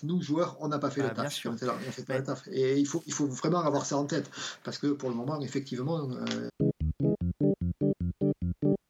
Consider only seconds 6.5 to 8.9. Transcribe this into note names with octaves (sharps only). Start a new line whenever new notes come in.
C#3 E3 G#3
D#2
C#3 E3 G#3
F2
D3 G3
F2
D3 G3
F2
D3 G3
F2
D3 G3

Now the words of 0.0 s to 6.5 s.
Nous, joueurs, on n'a pas fait le ah, taf. On fait pas le taf. Et il faut, il faut vraiment avoir ça en tête. Parce que pour le moment, effectivement,